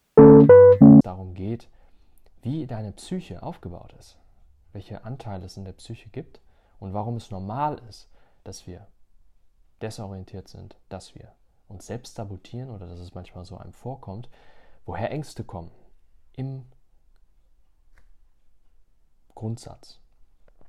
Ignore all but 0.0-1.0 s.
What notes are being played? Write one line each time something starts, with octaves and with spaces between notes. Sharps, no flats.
D3 A3 C#4 A4
G2 B4
D3 A3 C#4